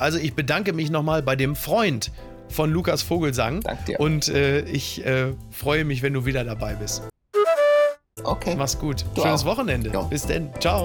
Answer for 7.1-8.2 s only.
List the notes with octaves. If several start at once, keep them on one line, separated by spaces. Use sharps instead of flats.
G#4
E5
D5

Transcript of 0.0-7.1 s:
Also, ich bedanke mich nochmal bei dem Freund von Lukas Vogelsang. Danke dir. Und äh, ich äh, freue mich, wenn du wieder dabei bist.